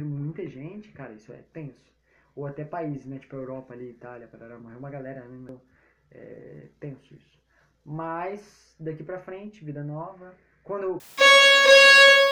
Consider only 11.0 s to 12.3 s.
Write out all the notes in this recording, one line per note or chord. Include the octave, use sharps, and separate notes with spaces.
C#5
C#5